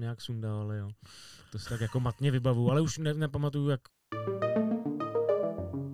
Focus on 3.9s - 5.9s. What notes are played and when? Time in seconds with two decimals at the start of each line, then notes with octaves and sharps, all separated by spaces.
4.12 A2 D5
4.27 G3
4.42 A#2 D#5
4.56 A3
4.71 A#3
4.86 D3
5.00 A2 D#5
5.15 A#3
5.29 G#3 D5
5.43 E3
5.58 F#2
5.73 C#3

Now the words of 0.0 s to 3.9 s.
nějak sundávali, jo. To si tak jako matně vybavu, ale už ne, nepamatuju, jak,